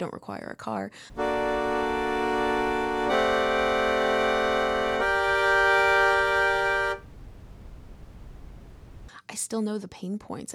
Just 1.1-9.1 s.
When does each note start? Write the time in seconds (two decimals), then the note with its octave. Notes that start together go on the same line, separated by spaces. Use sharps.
1.17 A#3 D4 F#4 A4 D5
3.08 A3 C4 G4 D5 F#5
5.00 G4 A#4 D5 G5